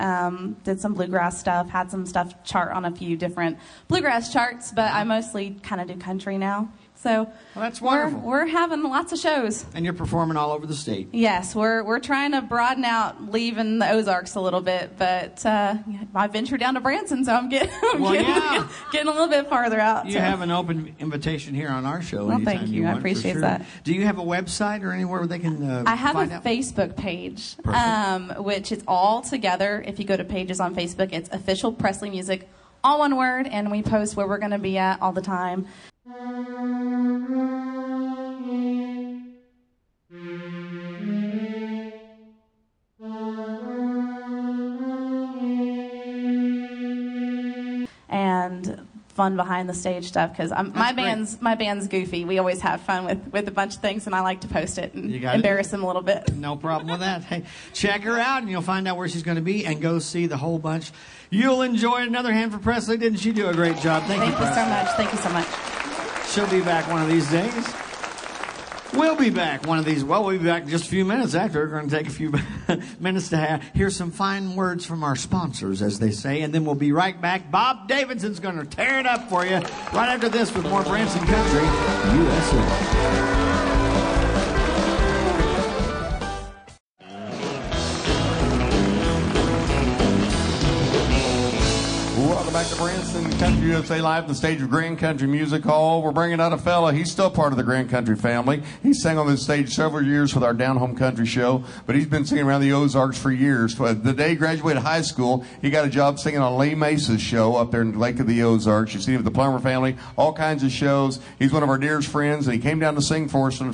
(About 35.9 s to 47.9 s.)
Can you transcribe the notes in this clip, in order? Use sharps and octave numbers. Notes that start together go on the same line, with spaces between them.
B3
C4
B3
F3
F3
G#3
A3
A3
B3
C4
B3
B3
B3